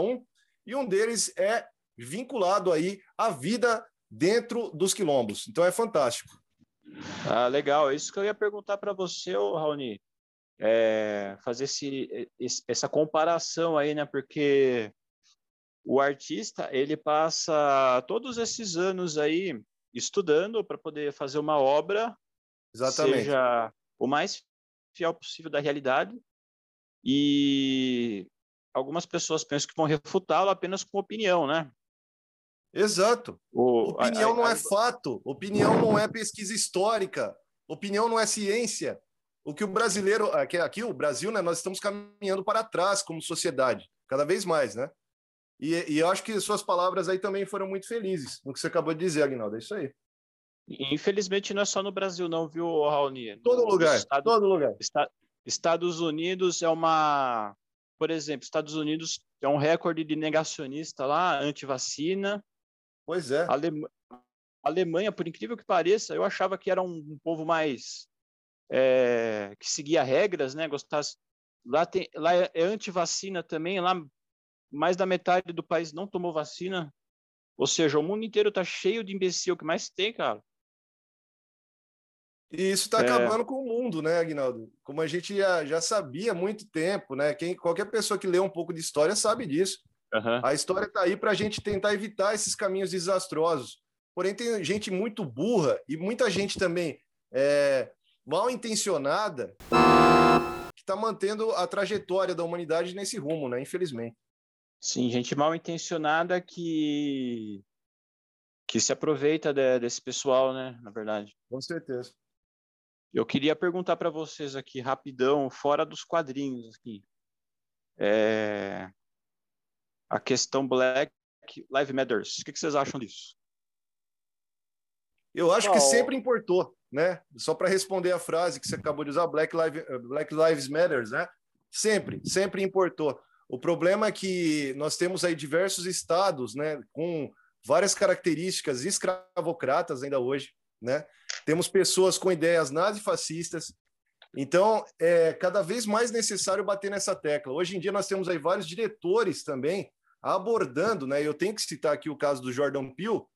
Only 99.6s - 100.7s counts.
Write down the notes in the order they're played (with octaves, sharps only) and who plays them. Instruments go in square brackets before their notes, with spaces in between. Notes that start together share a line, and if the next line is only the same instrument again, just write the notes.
[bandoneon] D#2 E3 A#3 B3 F4 E6